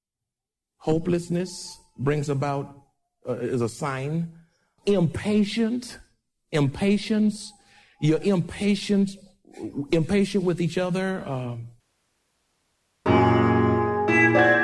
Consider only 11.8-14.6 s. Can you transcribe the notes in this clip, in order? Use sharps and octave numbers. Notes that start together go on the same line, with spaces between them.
F#2 A#2 G#3
A#2 E4
C4 D5 F#5 G#6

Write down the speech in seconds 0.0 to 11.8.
Hopelessness brings about, uh, is a sign. Impatient. Impatience. You're impatient, impatient with each other, uh,